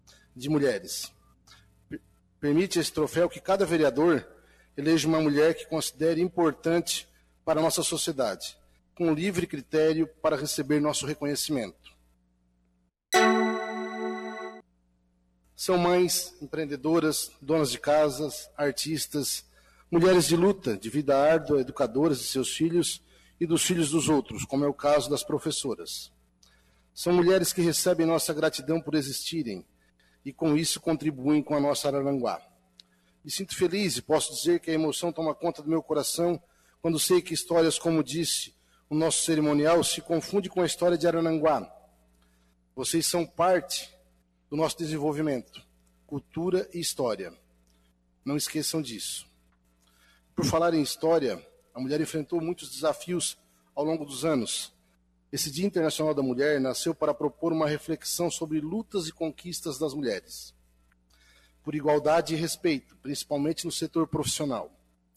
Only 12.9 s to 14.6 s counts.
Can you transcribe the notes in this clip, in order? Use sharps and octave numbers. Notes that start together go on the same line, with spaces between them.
A3 F#4 B6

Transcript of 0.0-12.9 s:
de mulheres. Permite esse troféu que cada vereador eleja uma mulher que considere importante para a nossa sociedade, com livre critério para receber nosso reconhecimento.